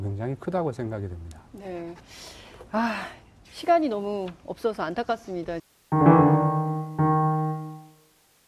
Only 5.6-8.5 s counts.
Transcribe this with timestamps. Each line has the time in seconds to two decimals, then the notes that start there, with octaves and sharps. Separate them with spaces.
5.92 D#3
6.01 D3
6.06 E3
6.10 D#3
6.18 D3
6.27 D#3
6.99 D#3